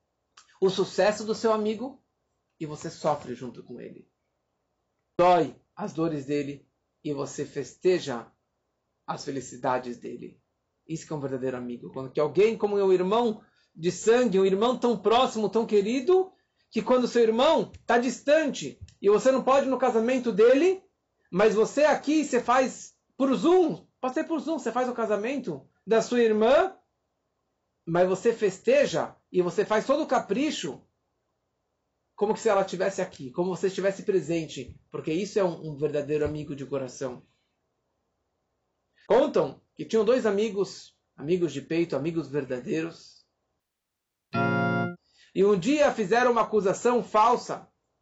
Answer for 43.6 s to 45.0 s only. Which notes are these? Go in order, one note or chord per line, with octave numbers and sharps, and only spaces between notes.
A#2 C#3 F3 F5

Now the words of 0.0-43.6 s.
o sucesso do seu amigo e você sofre junto com ele. Dói as dores dele e você festeja as felicidades dele. Isso que é um verdadeiro amigo. Quando que alguém como um irmão de sangue, um irmão tão próximo, tão querido, que quando seu irmão está distante e você não pode ir no casamento dele, mas você aqui você faz por Zoom, ser por Zoom, você faz o casamento da sua irmã, mas você festeja e você faz todo o capricho como se ela estivesse aqui, como você estivesse presente, porque isso é um, um verdadeiro amigo de coração. Contam que tinham dois amigos, amigos de peito, amigos verdadeiros,